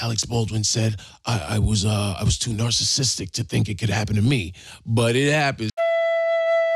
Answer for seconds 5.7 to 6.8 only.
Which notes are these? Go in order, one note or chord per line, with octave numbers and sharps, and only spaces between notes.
E5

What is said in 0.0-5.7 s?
Alex Baldwin said, I, I was uh I was too narcissistic to think it could happen to me, but it happened,